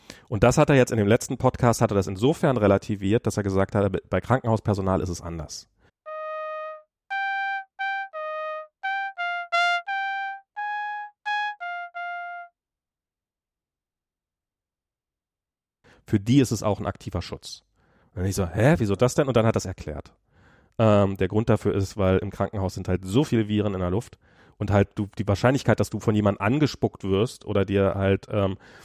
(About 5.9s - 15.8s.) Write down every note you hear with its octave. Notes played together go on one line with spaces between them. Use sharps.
D#5
G5
G5
D#5
G5
F5
F5
G5
G#5
G#5
F5
F5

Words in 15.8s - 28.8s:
Für die ist es auch ein aktiver Schutz. Und ich so, hä, wieso das denn? Und dann hat es erklärt. Ähm, der Grund dafür ist, weil im Krankenhaus sind halt so viele Viren in der Luft und halt du die Wahrscheinlichkeit, dass du von jemandem angespuckt wirst oder dir halt ähm,